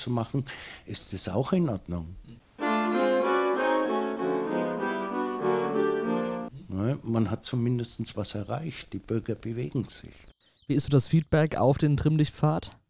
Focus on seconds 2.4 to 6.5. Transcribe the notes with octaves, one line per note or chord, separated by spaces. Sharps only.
A3 D4 F4
G#3 C4 F4
C#4 F#4 B4 D5
C4 D#4 G#4 C#5
A3 C#4 F#4
D3 F3 A3 C#4 F#4
F3 G#3 B3 D#4
G3 B3 E4 G4
B3 D4 F#4
D3 F#3 A#3 C#4 F#4
A3 D4 G4
F3 A#3 D4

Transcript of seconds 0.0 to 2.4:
zu machen, ist das auch in Ordnung.